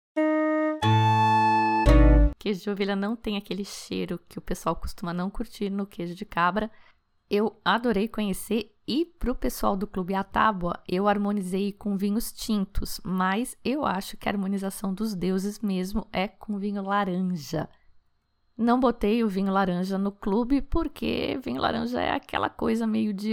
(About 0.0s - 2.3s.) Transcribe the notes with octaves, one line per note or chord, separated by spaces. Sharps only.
D#4
A2 A5
G#1 B2 D4 D#4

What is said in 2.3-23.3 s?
Queijo de ovelha não tem aquele cheiro que o pessoal costuma não curtir no queijo de cabra. Eu adorei conhecer e para o pessoal do Clube A Tábua, eu harmonizei com vinhos tintos, mas eu acho que a harmonização dos deuses mesmo é com vinho laranja. Não botei o vinho laranja no clube porque vinho laranja é aquela coisa meio de